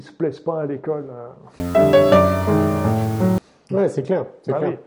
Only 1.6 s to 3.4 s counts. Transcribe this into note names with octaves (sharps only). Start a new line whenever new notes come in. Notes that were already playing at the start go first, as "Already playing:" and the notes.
Already playing: F2
D3 G3 E5
C#5
F#2 D5
D#3 G#3
A2
F#3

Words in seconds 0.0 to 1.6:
se plaisent pas à l'école? Euh?